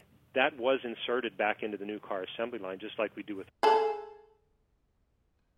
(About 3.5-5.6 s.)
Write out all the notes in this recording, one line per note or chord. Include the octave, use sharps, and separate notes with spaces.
G#4 A4